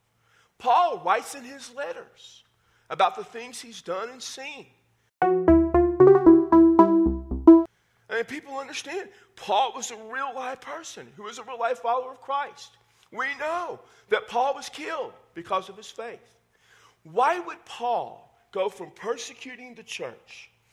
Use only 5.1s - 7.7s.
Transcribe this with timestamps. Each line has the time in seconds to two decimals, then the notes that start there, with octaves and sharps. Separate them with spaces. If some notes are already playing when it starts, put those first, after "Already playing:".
5.22 F3 F#4
5.48 D2 E4
5.74 D2 F4
6.00 C#3 F#4
6.07 G4
6.15 F#4
6.26 D2 E4
6.52 D2 E4
6.79 G3 E4
7.06 C2
7.31 C2
7.47 E4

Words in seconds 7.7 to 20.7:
And people understand Paul was a real life person who was a real life follower of Christ. We know that Paul was killed because of his faith. Why would Paul go from persecuting the church